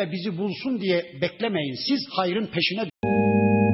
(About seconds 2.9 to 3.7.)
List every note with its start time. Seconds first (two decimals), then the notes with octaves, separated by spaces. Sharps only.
3.03 G#2 G3 A#3 G#5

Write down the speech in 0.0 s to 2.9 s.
de bizi bulsun diye beklemeyin. Siz hayrın peşine